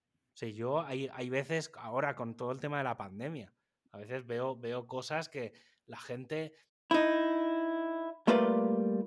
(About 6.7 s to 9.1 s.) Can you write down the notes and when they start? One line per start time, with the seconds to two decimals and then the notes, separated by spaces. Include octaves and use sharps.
6.91 D#4 E4
8.27 G3 A3 A#3 F4 B4 D5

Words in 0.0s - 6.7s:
O sea, yo hay, hay veces, ahora con todo el tema de la pandemia, a veces veo, veo cosas que la gente,